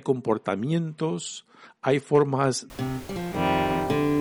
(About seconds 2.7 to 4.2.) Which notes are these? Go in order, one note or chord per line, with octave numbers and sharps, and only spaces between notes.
C3
G3
F3
F2 C3 D#3 G3
D3